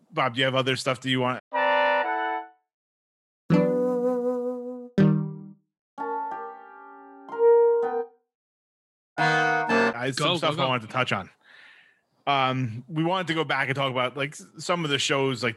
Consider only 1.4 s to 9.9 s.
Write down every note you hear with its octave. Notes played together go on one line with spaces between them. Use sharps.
C4 B4 D5 A5 A#5
E4 A4 F#5
E3 F#3 B3 D4
D#3 G3
C#4 A5
G4
A#4 C6
B3 G5
D#3 A#3 B3 F#5
F#2 C3 A#3 A5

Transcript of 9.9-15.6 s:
I Go, some go, stuff go. I wanted to touch on. Um, we wanted to go back and talk about like some of the shows, like